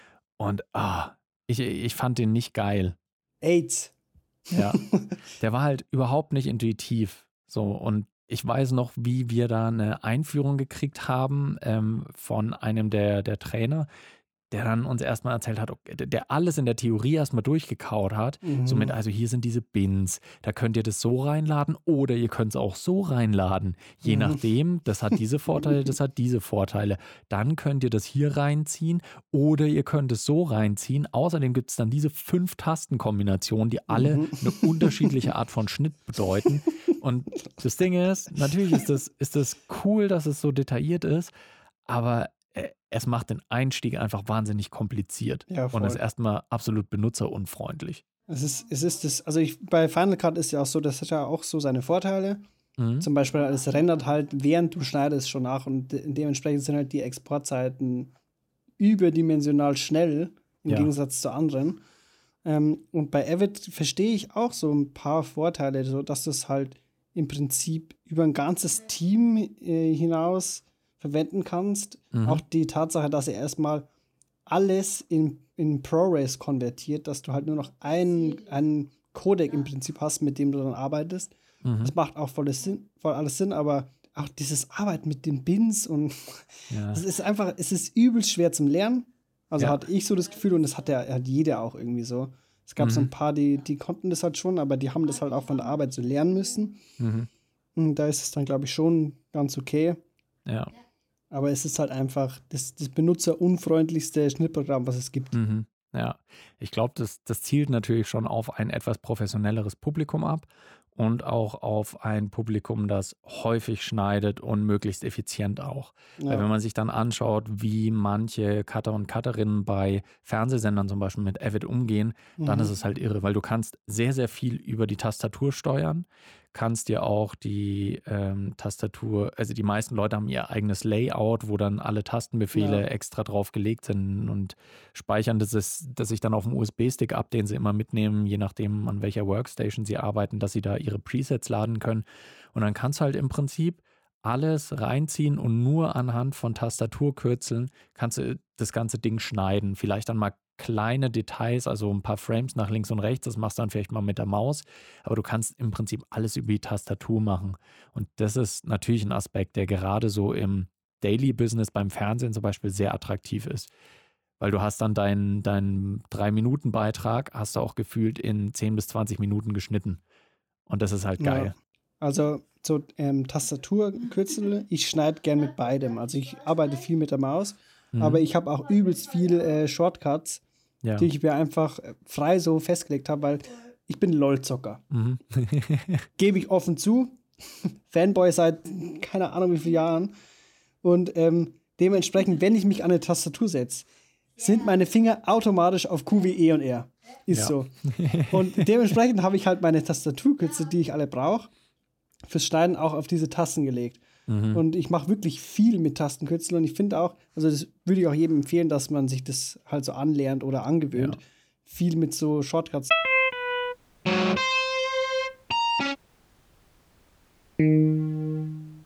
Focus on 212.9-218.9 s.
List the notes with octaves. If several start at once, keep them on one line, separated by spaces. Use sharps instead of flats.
E5
C5
B4
G#2 F#3
C5
A#5
C#4
D#3